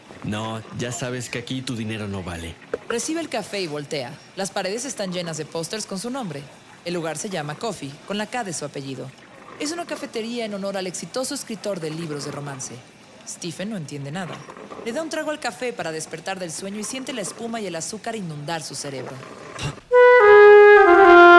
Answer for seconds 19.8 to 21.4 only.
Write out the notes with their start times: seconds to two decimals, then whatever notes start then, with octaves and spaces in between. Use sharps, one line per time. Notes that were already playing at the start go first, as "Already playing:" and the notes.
19.91 B4
20.20 G#4
20.77 G4
20.86 F4
20.95 G4
21.05 F4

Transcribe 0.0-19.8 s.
No, ya sabes que aquí tu dinero no vale. Recibe el café y voltea. Las paredes están llenas de pósters con su nombre. El lugar se llama Coffee, con la K de su apellido. Es una cafetería en honor al exitoso escritor de libros de romance. Stephen no entiende nada. Le da un trago al café para despertar del sueño y siente la espuma y el azúcar inundar su cerebro.